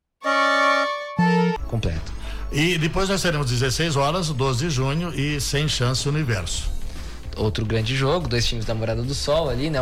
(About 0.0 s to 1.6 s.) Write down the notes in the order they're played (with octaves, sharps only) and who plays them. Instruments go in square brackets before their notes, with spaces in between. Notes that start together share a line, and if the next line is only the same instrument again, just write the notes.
[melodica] C#4 D#5 [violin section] D5 C#6
[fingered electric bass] F3 [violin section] A4 A#4 [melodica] A5